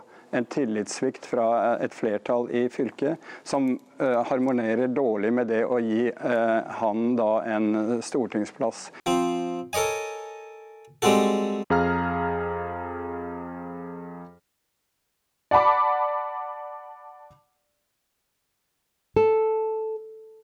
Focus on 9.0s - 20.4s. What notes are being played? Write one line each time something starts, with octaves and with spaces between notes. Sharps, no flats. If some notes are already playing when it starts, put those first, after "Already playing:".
F3 C4
A4 A#4 C#5 D#5 G#5
G3 G#3 C4 F#4 A4
F2 G#4 F5 A#5 F6
D5 F#5 A5 B5 D6
A4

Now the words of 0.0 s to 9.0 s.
en tillitssvikt fra eh, et flertall i fylket, som uh, harmonerer dårlig med det å gi uh, han da en stortingsplass.